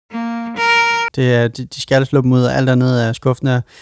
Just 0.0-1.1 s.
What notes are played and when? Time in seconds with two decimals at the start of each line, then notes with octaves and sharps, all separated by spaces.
0.12 A#3
0.57 A#4